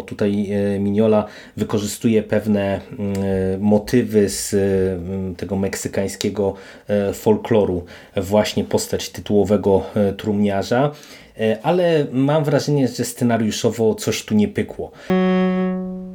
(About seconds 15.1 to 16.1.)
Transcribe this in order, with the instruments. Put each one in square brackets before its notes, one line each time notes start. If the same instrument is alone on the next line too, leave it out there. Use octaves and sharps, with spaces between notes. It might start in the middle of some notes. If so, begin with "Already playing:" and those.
Already playing: [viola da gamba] F#3